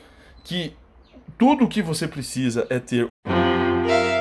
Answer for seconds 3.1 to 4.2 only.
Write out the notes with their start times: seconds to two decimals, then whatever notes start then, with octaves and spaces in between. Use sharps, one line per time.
3.25 F#2 C3 F3
3.85 A#4 E5 F5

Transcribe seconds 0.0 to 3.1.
que tudo o que você precisa é ter